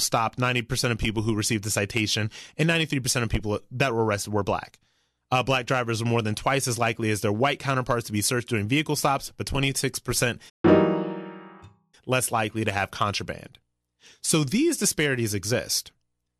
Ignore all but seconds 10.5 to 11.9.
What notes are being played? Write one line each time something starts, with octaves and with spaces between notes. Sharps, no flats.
E3 F#3 G3 A#3 D#4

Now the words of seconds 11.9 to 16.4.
less likely to have contraband. So these disparities exist.